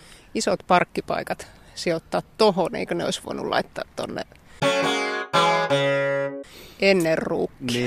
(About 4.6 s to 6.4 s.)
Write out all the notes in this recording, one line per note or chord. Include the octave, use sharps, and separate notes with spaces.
F#3 A3 C#4
G#3 A#3 F#4
E3 F#3 G#3
C#3